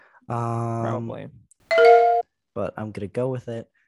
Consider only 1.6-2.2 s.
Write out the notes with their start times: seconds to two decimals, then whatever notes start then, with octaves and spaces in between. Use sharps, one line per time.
1.71 E5
1.78 A#4
1.85 F5